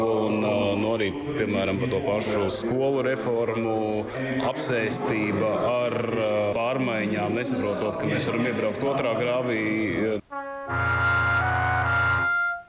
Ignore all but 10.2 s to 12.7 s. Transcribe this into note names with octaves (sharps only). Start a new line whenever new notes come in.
C#4
F2 A#2 C#3 F5
F#5
F5